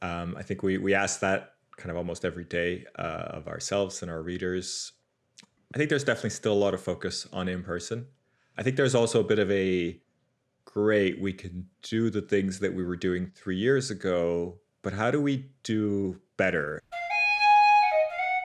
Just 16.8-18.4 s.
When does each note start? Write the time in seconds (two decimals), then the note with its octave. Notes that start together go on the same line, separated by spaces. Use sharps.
16.91 F5
17.10 G#5
17.82 F#5
17.91 D#5
18.09 F5
18.18 F#5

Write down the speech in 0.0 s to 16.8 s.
Um, I think we we ask that kind of almost every day uh, of ourselves and our readers. I think there's definitely still a lot of focus on in person. I think there's also a bit of a great, we can do the things that we were doing three years ago, but how do we do better?